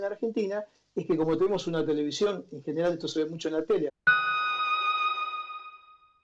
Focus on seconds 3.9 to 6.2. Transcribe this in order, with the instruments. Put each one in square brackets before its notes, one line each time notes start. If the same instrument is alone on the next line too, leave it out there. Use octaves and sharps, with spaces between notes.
[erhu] D#6 [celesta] F#6